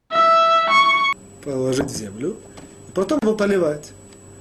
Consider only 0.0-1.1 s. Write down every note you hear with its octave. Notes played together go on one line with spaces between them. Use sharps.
E5
C#6